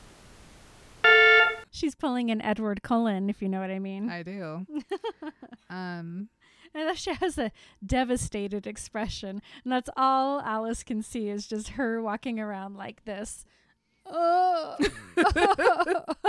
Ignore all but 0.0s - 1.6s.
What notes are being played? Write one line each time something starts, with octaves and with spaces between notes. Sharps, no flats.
A4 F5